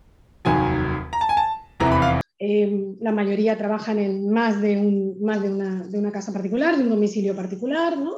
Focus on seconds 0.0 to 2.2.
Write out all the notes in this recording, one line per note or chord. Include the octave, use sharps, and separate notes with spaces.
F1 D#2 D#3 F#3 G#5
A#5
A5
G#5
A5
F1 E2 C3 E3 A#5
B5
F5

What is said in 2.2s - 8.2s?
Eh, la mayoría trabajan en más, de, un, más de, una, de, una, casa particular, de un domicilio particular, ¿no?